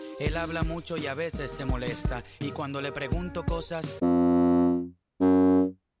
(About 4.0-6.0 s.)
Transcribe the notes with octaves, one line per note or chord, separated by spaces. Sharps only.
F2
F#2